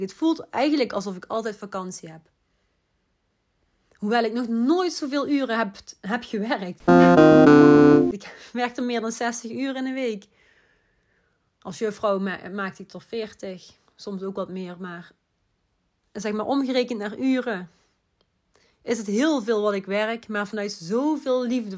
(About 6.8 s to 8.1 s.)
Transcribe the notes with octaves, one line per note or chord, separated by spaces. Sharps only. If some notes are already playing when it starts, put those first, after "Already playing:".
F3 C4
F4
D#3 F4
C4
D3 C4
F4
C4
F4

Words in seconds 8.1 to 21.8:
Ik werkte meer dan 60 uur in een week. Als juffrouw ma maakte ik tot 40. Soms ook wat meer. Maar zeg maar omgerekend naar uren. Is het heel veel wat ik werk. Maar vanuit zoveel liefde.